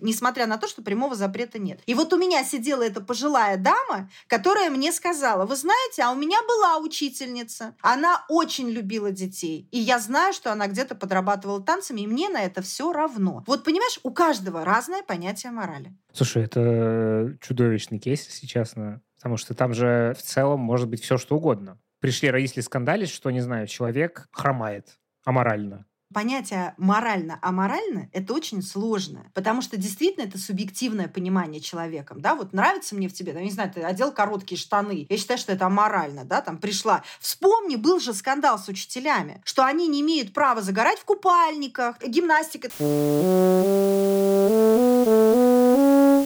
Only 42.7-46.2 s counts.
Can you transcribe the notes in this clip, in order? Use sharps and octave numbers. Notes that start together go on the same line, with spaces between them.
D3
F#3
G3
A3
B3
A3
B3
C#4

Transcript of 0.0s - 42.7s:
несмотря на то, что прямого запрета нет. И вот у меня сидела эта пожилая дама, которая мне сказала, вы знаете, а у меня была учительница, она очень любила детей, и я знаю, что она где-то подрабатывала танцами, и мне на это все равно. Вот понимаешь, у каждого разное понятие морали. Слушай, это чудовищный кейс, если честно, потому что там же в целом может быть все, что угодно. Пришли родители скандалить, что, не знаю, человек хромает аморально Понятие морально-аморально– это очень сложно, потому что действительно это субъективное понимание человеком. Да? Вот нравится мне в тебе, там, не знаю, ты одел короткие штаны, я считаю, что это аморально, да, там пришла. Вспомни, был же скандал с учителями, что они не имеют права загорать в купальниках, гимнастикой